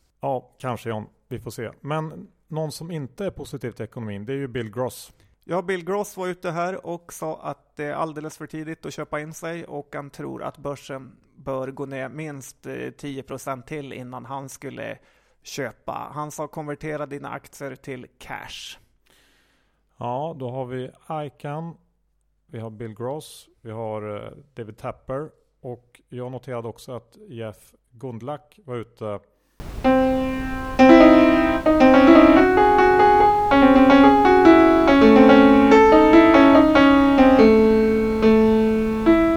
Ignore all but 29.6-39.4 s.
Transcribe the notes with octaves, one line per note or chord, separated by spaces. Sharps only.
C4
C4
E4
D#4
D#4
C4
C#4
E4
D#4
F#4
G#4
F#4
G#4
G#4
C#4
C4
C4
C#4
G#4
F#4
E4
C#4
A3
C4
C#4
A4
D#4
E4
C#4
D#4
C#4
C4
A3
A3
E4